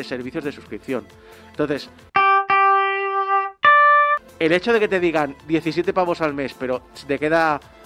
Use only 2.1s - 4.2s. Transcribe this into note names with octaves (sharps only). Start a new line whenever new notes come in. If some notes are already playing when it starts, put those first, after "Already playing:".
G4
G4
D5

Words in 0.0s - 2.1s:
servicios de suscripción. Entonces,